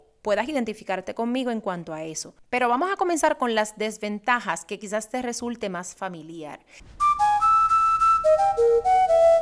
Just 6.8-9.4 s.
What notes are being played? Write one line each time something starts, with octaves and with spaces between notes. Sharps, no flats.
D6
G#5
E6
E6
E6
D#5
G5
A#4
F#5
E5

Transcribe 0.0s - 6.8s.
puedas identificarte conmigo en cuanto a eso. Pero vamos a comenzar con las desventajas que quizás te resulte más familiar.